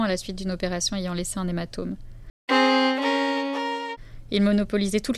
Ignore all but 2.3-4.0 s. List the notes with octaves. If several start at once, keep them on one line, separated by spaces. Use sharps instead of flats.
C4 G#4
C#4 A#4
A#4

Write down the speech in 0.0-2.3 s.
à la suite d'une opération ayant laissé un hématome.